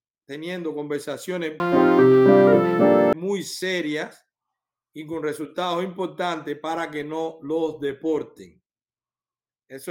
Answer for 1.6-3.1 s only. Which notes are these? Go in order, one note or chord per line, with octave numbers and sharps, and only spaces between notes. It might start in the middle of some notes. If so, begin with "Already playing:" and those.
Already playing: F3 F4
C4 D#4 G4
C3 G4
G3 D4 F4
A#4
F3 A4
A#3 D4 G4